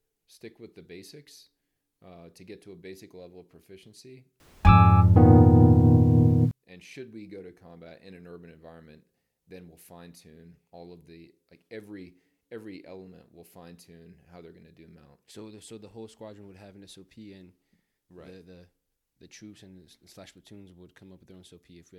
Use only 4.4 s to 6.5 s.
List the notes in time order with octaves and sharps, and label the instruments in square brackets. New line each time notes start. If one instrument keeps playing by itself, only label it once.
[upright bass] F2 G#2 [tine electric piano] G#5 D6 E6
[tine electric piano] A#2 D#3 B3